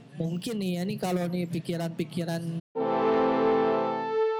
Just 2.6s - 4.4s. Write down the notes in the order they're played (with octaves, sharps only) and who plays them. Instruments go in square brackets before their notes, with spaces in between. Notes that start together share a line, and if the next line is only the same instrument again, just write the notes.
[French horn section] C3 E3 A3 C4 A4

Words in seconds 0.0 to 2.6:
mungkin nih ya nih kalau nih pikiran-pikiran